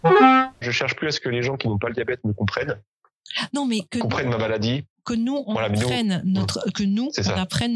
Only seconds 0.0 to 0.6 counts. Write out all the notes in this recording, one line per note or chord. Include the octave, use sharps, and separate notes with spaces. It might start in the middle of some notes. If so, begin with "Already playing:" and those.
E3
F#4
G#4
C4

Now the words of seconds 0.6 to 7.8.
je cherche plus à ce que les gens qui n'ont pas le diabète me comprennent. Non, mais que comprennent ma maladie que nous on apprenne notre que nous on apprenne